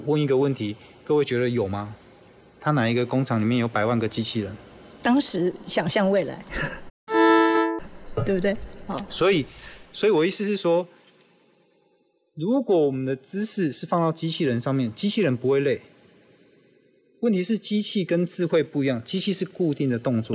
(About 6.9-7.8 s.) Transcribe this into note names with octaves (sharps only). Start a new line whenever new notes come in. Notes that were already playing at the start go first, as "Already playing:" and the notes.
E4 A4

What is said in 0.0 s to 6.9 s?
我问一个问题，各位觉得有吗？他哪一个工厂里面有百万个机器人？当时想象未来，